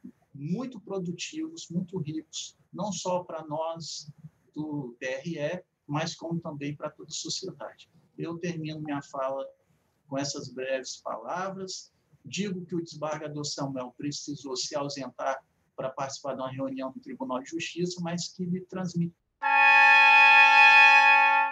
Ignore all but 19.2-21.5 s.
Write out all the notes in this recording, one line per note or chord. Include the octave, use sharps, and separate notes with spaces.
C#4 G#5 A5